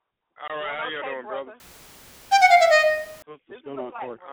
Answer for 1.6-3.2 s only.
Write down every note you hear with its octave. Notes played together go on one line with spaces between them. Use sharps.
G5
F#5
F5
E5
D#5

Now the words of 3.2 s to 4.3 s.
brother? This is going a on, black Corey? brother.